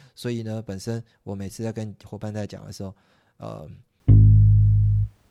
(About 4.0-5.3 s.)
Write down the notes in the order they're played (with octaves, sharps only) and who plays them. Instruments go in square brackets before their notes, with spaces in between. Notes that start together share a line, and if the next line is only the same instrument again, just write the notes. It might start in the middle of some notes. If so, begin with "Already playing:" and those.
[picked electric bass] G#1